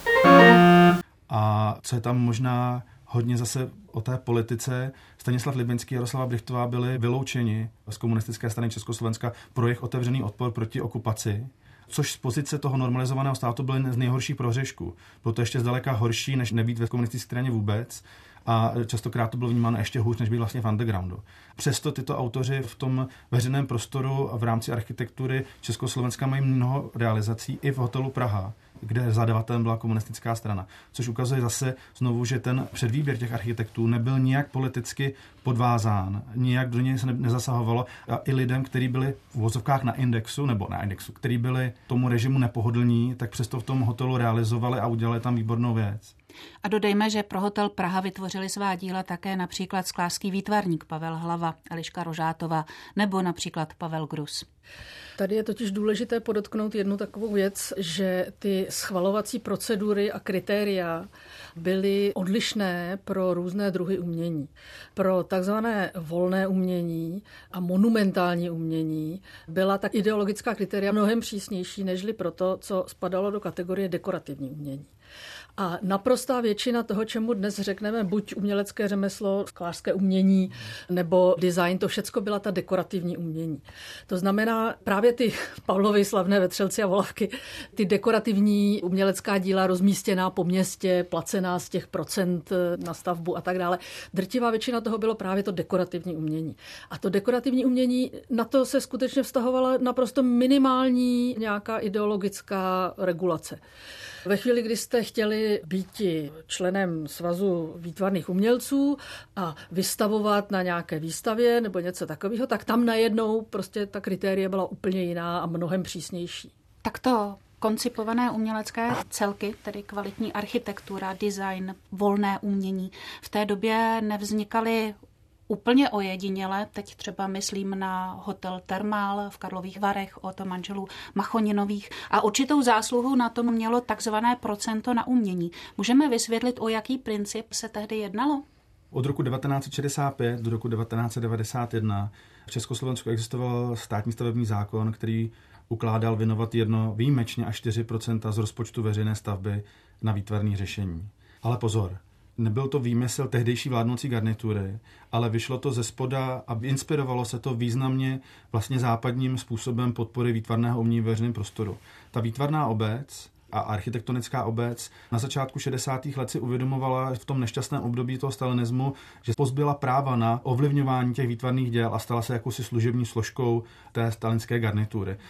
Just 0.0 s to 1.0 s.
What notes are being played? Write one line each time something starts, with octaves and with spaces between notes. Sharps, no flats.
A#4
C5
F3 C#4 C#5
A#3 A#4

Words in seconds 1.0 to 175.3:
A co je tam možná hodně zase o té politice. Stanislav Libenský a Jaroslava Brichtová byli vyloučeni z komunistické strany Československa pro jejich otevřený odpor proti okupaci což z pozice toho normalizovaného státu byl z nejhorších prohřešků. Bylo to ještě zdaleka horší, než nebýt ve komunistické straně vůbec a častokrát to bylo vnímáno ještě hůř, než být vlastně v undergroundu. Přesto tyto autoři v tom veřejném prostoru a v rámci architektury Československa mají mnoho realizací i v hotelu Praha, kde zadavatelem byla komunistická strana. Což ukazuje zase znovu, že ten předvýběr těch architektů nebyl nijak politicky podvázán, nijak do něj se nezasahovalo a i lidem, kteří byli v vozovkách na indexu, nebo na indexu, kteří byli tomu režimu nepohodlní, tak přesto v tom hotelu realizovali a udělali tam výbornou věc. A dodejme, že pro hotel Praha vytvořili svá díla také například sklářský výtvarník Pavel Hlava, Eliška Rožátová nebo například Pavel Grus. Tady je totiž důležité podotknout jednu takovou věc, že ty schvalovací procedury a kritéria byly odlišné pro různé druhy umění. Pro takzvané volné umění a monumentální umění byla tak ideologická kritéria mnohem přísnější, nežli pro to, co spadalo do kategorie dekorativní umění. A naprostá většina toho, čemu dnes řekneme buď umělecké řemeslo, sklářské umění nebo design, to všecko byla ta dekorativní umění. To znamená právě ty Pavlovy slavné vetřelci a volavky, ty dekorativní umělecká díla rozmístěná po městě, placená z těch procent na stavbu a tak dále. Drtivá většina toho bylo právě to dekorativní umění. A to dekorativní umění, na to se skutečně vztahovala naprosto minimální nějaká ideologická regulace. Ve chvíli, kdy jste chtěli být členem svazu výtvarných umělců a vystavovat na nějaké výstavě nebo něco takového, tak tam najednou prostě ta kritérie byla úplně jiná a mnohem přísnější. Tak to koncipované umělecké celky, tedy kvalitní architektura, design, volné umění, v té době nevznikaly úplně ojediněle. Teď třeba myslím na hotel Termál v Karlových Varech od manželů Machoninových a určitou zásluhu na tom mělo takzvané procento na umění. Můžeme vysvětlit, o jaký princip se tehdy jednalo? Od roku 1965 do roku 1991 v Československu existoval státní stavební zákon, který ukládal věnovat jedno výjimečně až 4% z rozpočtu veřejné stavby na výtvarné řešení. Ale pozor, nebyl to výmysl tehdejší vládnoucí garnitury, ale vyšlo to ze spoda a inspirovalo se to významně vlastně západním způsobem podpory výtvarného umění veřejném prostoru. Ta výtvarná obec a architektonická obec na začátku 60. let si uvědomovala v tom nešťastném období toho stalinismu, že pozbyla práva na ovlivňování těch výtvarných děl a stala se jakousi služební složkou té stalinské garnitury.